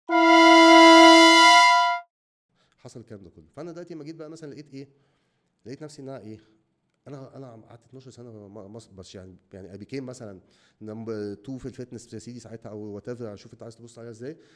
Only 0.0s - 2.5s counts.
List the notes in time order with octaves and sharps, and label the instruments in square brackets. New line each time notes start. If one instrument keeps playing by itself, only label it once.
[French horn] E4 [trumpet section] F5 B5